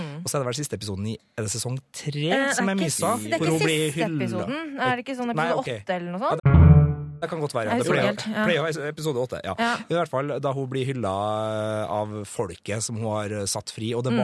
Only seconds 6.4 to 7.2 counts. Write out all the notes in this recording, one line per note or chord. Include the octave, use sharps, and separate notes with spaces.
C#3
E2
D3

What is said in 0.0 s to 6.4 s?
Og så er det vel siste episoden i Er det sesong tre Eh, som er det er blir ikke, det er ikke siste episoden. Er det ikke sånn episode åtte okay. eller noe Ja, sånt?